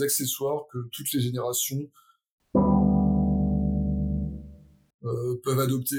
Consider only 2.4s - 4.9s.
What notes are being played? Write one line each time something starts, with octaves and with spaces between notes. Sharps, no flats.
D2 D#3 G3 B3